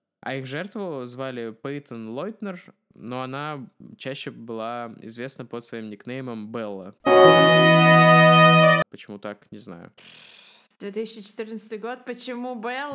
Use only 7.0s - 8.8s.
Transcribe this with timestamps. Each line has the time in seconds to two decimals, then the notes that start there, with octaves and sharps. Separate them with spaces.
7.07 B3 C#4 F#4 D#5
7.25 E3
8.62 D5